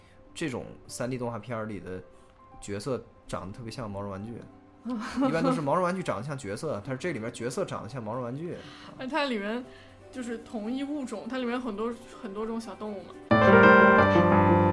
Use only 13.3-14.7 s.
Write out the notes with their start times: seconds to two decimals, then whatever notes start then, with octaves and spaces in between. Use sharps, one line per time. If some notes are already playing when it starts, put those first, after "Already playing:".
13.31 A2 D5
13.42 C5
13.47 G3
13.53 A#4
13.63 A2 C5
13.81 G3
13.98 G2 D5
14.15 F3
14.32 G2
14.49 F3